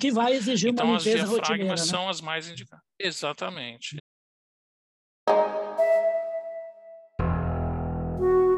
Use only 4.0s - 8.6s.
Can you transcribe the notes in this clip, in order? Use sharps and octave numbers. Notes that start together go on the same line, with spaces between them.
G#3 D#4
E5
E1
F#4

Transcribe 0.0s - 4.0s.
Que vai exigir uma Então, as limpeza rotineira, diafragmas né? são as mais indicadas. Exatamente, Uhum.